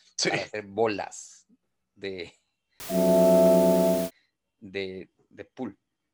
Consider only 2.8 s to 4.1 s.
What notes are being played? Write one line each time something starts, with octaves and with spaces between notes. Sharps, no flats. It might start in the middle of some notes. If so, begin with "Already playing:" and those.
F2 F#3 D4 E5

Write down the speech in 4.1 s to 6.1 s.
de, de pool.